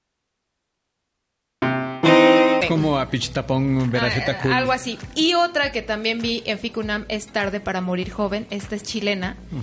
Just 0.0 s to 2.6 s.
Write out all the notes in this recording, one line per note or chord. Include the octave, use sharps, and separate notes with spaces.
C3
E3 C4 D#4